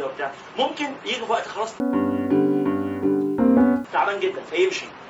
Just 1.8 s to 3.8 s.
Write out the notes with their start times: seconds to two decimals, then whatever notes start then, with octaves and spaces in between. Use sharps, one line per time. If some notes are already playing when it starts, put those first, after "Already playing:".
Already playing: B3 C#4
1.93 G2
2.30 D3 G3
2.66 G2
3.03 D3 G3
3.38 G2 A#3 C4
3.56 B3 C#4